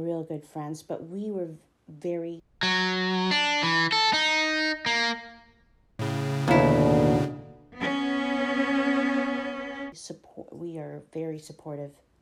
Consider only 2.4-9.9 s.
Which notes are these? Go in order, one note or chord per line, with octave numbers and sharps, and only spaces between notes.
F#3
D4
E3
A4
D#4
A#3
A2 C#3
D#2 B2 D3 E4
B3 C#4